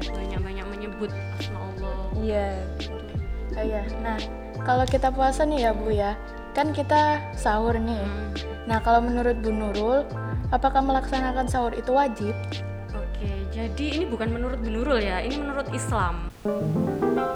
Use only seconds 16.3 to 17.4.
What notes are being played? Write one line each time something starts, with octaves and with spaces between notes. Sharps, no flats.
G#3 D5
A2 D#3
F#2 F3 A3 C4
D4 F#4 G4
B3 E4 G4 G#4 A#4
C5 F5 G5 C6 E6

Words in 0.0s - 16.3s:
banyak-banyak menyebut asma Allah. Iya. Oh iya. Nah, kalau kita puasa nih ya, Bu ya. Kan kita sahur nih. Hmm, Nah, kalau menurut Bu Nurul, apakah melaksanakan sahur itu wajib? Oke, jadi ini bukan menurut Bu Nurul ya, ini menurut Islam.